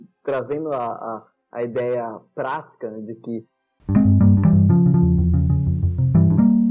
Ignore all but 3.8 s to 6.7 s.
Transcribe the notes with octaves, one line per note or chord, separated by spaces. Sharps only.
G2
G#3 C4
G2
G2 G3 A#3
G2
E3 G3
G2
C#3 F3
C#3
F3
E2
E2
C#3
C#3
F2
F2
C3
G2 E3 G3
G2
G3 A#3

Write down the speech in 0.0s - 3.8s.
trazendo a, a, a ideia prática né, de que